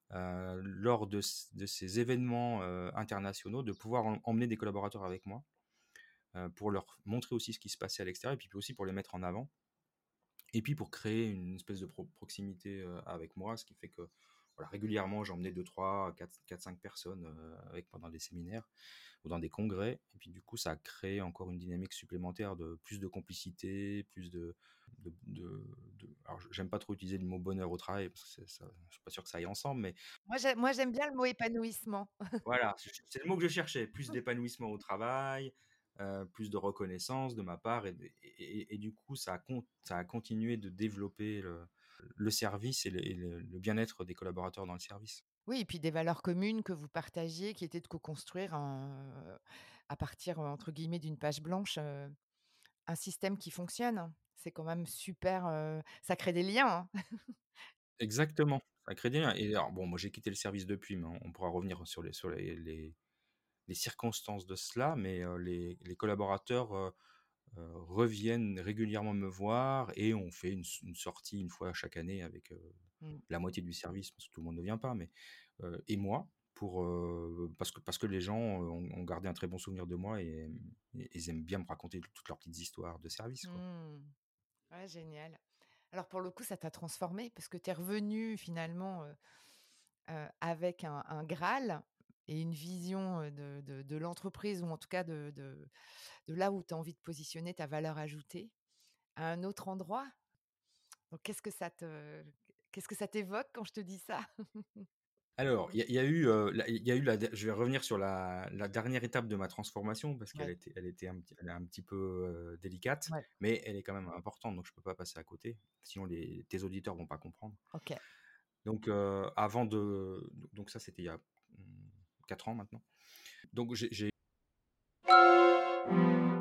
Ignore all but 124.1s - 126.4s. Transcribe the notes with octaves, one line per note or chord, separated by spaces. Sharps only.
F4 C5 C#5 F#5 E6 F6
F3 G3 B3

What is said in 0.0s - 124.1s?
Lors de ces événements, internationaux, de pouvoir emmener des collaborateurs avec moi, pour leur montrer aussi ce qui se passait à l'extérieur et puis aussi pour les mettre en avant. Et puis pour créer une espèce de proximité, avec moi, ce qui fait que voilà, régulièrement, j'emmenais 2, 3, 4, 4, 5 personnes avec pendant des séminaires ou dans des congrès. Et puis du coup, ça a créé encore une dynamique supplémentaire de plus de complicité, plus de... de, de, de... alors, j'aime pas trop utiliser le mot bonheur au travail, parce que ça, je suis pas sûr que ça aille ensemble, mais... Moi, j'aime bien le mot épanouissement. voilà, c'est le mot que je cherchais, plus d'épanouissement au travail, euh, plus de reconnaissance de ma part et, et, et, du coup ça a, ça a continué de développer le, le service et le, le bien-être des collaborateurs dans le service. Oui, et puis des valeurs communes que vous partagiez, qui étaient de co-construire un, à partir entre guillemets d'une page blanche un système qui fonctionne. C'est quand même super, euh, ça crée des liens. Hein. Exactement, ça crée des liens. Et alors bon, moi j'ai quitté le service depuis, mais on pourra revenir sur les sur les, les les circonstances de cela, mais les, les, collaborateurs reviennent régulièrement me voir et on fait une, une, sortie une fois chaque année avec mmh. la moitié du service, parce que tout le monde ne vient pas, mais et moi, pour, parce, que, parce que les gens ont, gardé un très bon souvenir de moi et, ils aiment bien me raconter toutes leurs petites histoires de service. Quoi. Mmh. Ouais, génial. Alors pour le coup, ça t'a transformé parce que tu es revenu finalement euh, avec un, un Graal et une vision de, de, de l'entreprise, ou en tout cas de, de, de là où tu as envie de positionner ta valeur ajoutée, à un autre endroit? Donc, qu'est-ce que ça te, qu'est-ce que ça t'évoque quand je te dis ça? Alors, il y, y, a eu, il y a eu la, je vais revenir sur la, la dernière étape de ma transformation parce qu'elle Ouais. était, elle était un, elle est un petit peu euh, délicate, Ouais. mais elle est quand même importante, donc je peux pas passer à côté. Sinon, les, tes auditeurs vont pas comprendre. Ok. Donc, euh, avant de, donc ça, c'était il y a hum, 4 ans maintenant. Donc, j'ai